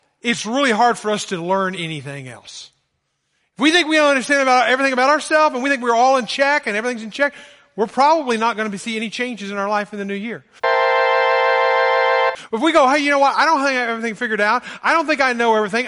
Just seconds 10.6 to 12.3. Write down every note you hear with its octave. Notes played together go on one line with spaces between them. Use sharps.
A#4 C5 E5 G5 A5 C6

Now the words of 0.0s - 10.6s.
it's really hard for us to learn anything else. If we think we understand about everything about ourselves and we think we're all in check and everything's in check, we're probably not going to see any changes in our life in the new year.